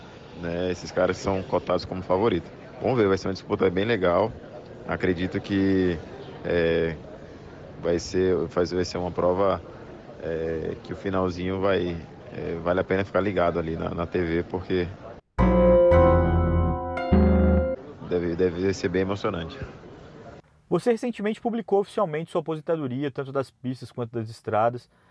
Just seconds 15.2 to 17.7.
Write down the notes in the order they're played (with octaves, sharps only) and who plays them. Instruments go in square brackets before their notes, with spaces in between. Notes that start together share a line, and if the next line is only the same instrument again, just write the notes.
[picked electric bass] A#1 D#3 F#3 [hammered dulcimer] F3 B5
[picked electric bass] F1 E2 [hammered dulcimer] C4 F#5 B5
[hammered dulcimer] F5
[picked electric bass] D#2 F#3 G#3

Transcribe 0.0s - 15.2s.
né? Esses caras são cotados como favoritos. Vamos ver, vai ser uma disputa bem legal. Acredito que é, vai, ser, vai ser uma prova é, que o finalzinho vai é, vale a pena ficar ligado ali na, na TV porque